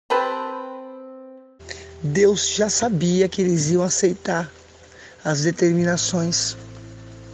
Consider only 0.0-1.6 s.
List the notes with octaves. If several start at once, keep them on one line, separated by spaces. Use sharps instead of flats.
C4 G4 B4 A5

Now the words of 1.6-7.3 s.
Deus já sabia que eles iam aceitar as determinações.